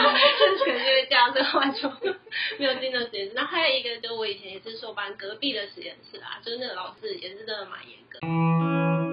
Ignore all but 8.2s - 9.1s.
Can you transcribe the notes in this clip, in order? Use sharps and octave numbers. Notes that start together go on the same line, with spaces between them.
E3
C#4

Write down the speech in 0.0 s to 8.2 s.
就是因为这样子，完全没有进到实验室。那还有一个，就我以前也是硕班隔壁的实验室啊，就是那个老师也是真的蛮严格。